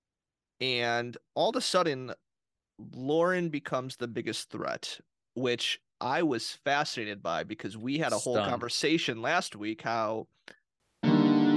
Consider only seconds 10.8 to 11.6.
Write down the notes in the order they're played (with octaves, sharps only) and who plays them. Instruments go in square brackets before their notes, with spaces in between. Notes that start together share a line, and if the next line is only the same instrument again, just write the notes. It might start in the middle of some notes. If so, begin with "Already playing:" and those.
[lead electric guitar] D3 [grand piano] D#3 G3 A#3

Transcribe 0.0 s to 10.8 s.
and all of a sudden, Lauren becomes the biggest threat, which I was fascinated by because we had a whole Stunned. conversation last week how